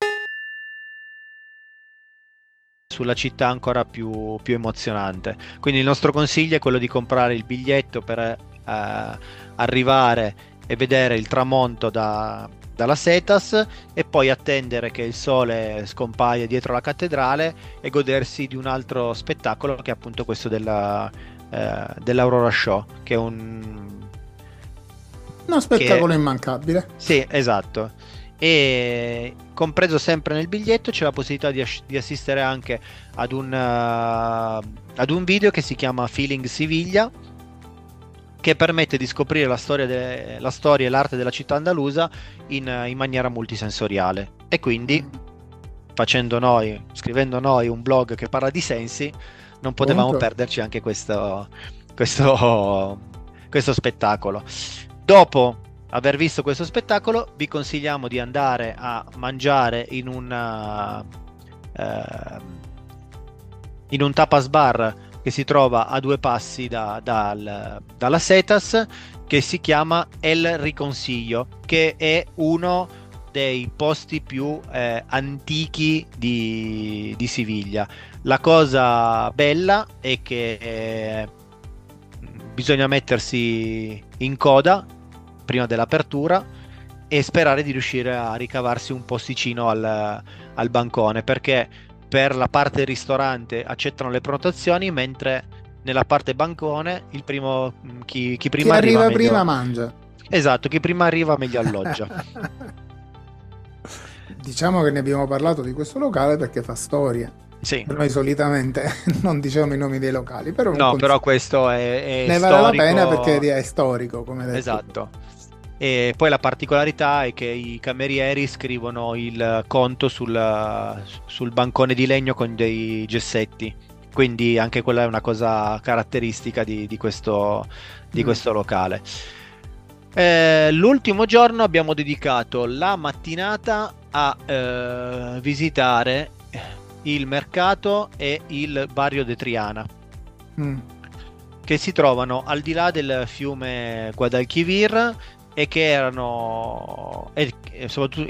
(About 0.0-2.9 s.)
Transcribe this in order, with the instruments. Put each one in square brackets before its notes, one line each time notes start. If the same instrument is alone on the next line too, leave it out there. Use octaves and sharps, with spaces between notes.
[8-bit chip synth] G#4 [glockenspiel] A6 F7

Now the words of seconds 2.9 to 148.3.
sulla città ancora più, più, emozionante. Quindi il nostro consiglio è quello di comprare il biglietto per eh, arrivare e vedere il tramonto da, dalla Setas e poi attendere che il sole scompaia dietro la cattedrale e godersi di un altro spettacolo che è appunto questo della, eh, dell'Aurora Show, che è un... Uno spettacolo che... immancabile. Sì, esatto. E compreso sempre nel biglietto c'è la possibilità di, di assistere anche ad un, uh, ad un video che si chiama Feeling Siviglia che permette di scoprire la storia, de- la storia e l'arte della città andalusa in, in maniera multisensoriale. E quindi, facendo noi, scrivendo noi un blog che parla di sensi, non potevamo Punto. perderci anche questo, questo, questo spettacolo. Dopo aver visto questo spettacolo, vi consigliamo di andare a mangiare in un, uh, in un tapas bar che si trova a due passi da, dal, dalla Setas che si chiama El Riconsiglio, che è uno dei posti più eh, antichi di, di, Siviglia. La cosa bella è che eh, bisogna mettersi in coda prima dell'apertura e sperare di riuscire a ricavarsi un posticino al, al bancone perché per la parte ristorante accettano le prenotazioni mentre nella parte bancone il primo chi, chi prima chi arriva, arriva prima mangia esatto chi prima arriva meglio alloggia diciamo che ne abbiamo parlato di questo locale perché fa storia sì. Noi solitamente non diciamo i nomi dei locali, però no, però questo è, è ne storico... vale la pena perché è storico, come detto. Esatto. E poi la particolarità è che i camerieri scrivono il conto sul, sul bancone di legno con dei gessetti quindi anche quella è una cosa caratteristica di, di, questo, di mm. questo, locale. Eh, l'ultimo giorno abbiamo dedicato la mattinata a eh, visitare il mercato e il barrio de Triana. Mm. Che si trovano al di là del fiume Guadalquivir e che erano e, e soprattutto